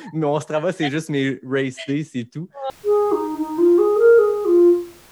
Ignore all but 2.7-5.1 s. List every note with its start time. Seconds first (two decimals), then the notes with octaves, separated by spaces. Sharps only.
2.85 G#4
3.12 D#4
3.39 D#4
3.58 F4
3.78 G#4
3.98 A#4
4.18 G#4
4.45 F4